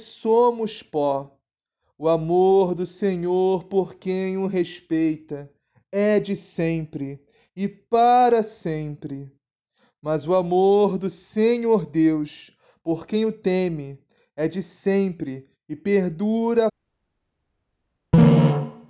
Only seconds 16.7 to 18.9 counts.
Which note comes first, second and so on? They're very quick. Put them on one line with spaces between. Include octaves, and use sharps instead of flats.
E3 A#3 D3